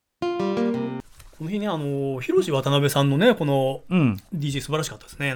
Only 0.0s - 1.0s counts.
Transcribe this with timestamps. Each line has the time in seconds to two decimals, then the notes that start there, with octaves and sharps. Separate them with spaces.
0.22 F4
0.40 G3
0.57 A#3
0.74 C3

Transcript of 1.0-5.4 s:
この日ねあの広志渡辺さんのねこのうん。DJ 素晴らしかったですね。